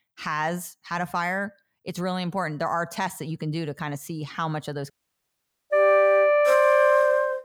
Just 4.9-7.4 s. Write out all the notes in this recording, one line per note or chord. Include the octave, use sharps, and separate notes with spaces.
G4 D5
C5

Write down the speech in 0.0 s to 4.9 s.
has had a fire, it's really important. There are tests that you can do to kind of see how much of those